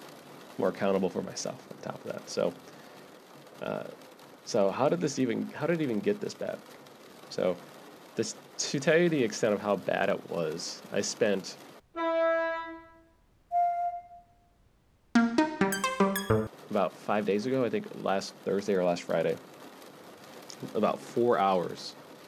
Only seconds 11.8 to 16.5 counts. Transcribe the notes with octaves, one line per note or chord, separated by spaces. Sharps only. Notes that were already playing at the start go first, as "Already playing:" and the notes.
E4
F5
A#3
D#4
G3
G6
C5
G3
G#6
A2